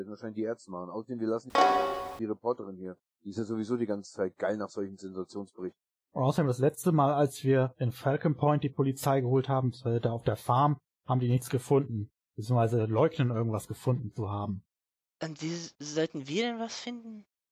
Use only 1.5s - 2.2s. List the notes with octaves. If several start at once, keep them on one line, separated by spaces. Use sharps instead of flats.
G3 C#4 F#4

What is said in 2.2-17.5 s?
die Reporterin hier. Die ist ja sowieso die ganze Zeit geil nach solchen Sensationsberichten. Und außerdem das letzte Mal, als wir in Falcon Point die Polizei geholt haben, da auf der Farm, haben die nichts gefunden. Beziehungsweise leugnen irgendwas gefunden zu haben. Und wie sollten wir denn was finden?